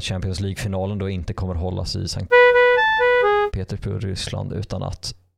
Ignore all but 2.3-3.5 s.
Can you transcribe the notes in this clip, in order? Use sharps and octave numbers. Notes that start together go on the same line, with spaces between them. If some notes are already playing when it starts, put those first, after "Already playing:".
B4
B4
A5
B4
G#4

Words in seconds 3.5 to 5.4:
Petersburg, Ryssland, utan att